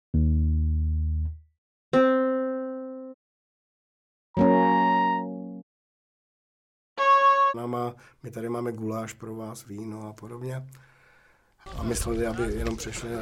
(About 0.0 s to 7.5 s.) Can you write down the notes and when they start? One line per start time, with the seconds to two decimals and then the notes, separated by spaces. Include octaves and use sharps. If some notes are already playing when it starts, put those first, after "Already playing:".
0.14 D#2
1.93 C4
4.37 F#3 A#3 C#4 A#5
6.97 C#5 C#6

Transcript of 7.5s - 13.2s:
náma, my tady máme guláš pro vás, víno a podobně. A mysleli, aby jenom přešli